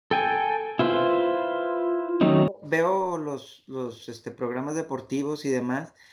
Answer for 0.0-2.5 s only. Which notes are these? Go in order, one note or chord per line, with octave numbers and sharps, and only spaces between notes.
A4 G5 G#5
E4 F4 B4 C5
D#3 F#3 A3 C#4 D#4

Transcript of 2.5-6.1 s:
veo, los, los este, programas deportivos y demás,